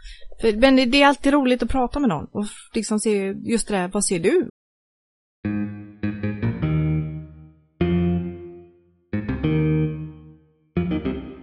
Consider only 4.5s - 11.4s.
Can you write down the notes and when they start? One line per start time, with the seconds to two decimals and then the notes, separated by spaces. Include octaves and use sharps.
5.45 G#2
6.03 G#2
6.23 G#2
6.43 A#1 A#2
6.62 D#2 D#3
7.81 F2 F3
9.13 G#2
9.28 C2 C3
9.43 D#2 D#3
10.77 F2 F3
10.91 D#2 D#3
11.05 C2 C3